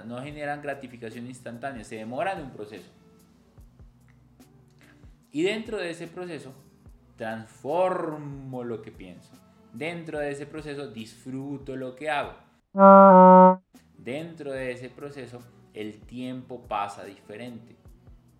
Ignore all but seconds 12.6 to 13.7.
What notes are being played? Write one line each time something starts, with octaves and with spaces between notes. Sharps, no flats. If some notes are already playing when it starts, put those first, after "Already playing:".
G3
F#3